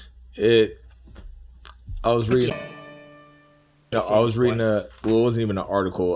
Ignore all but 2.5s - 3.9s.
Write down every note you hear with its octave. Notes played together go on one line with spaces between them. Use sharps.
D3 D5